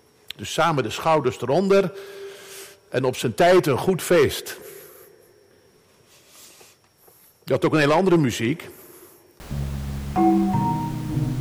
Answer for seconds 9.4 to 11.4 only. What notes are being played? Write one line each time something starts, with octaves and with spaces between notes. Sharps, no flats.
C#2
G3 E4 F#5
B2 D#3 G#3 A#5
B2 D3 D#3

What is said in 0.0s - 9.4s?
Dus samen de schouders eronder en op zijn tijd een goed feest. Je had ook een hele andere muziek.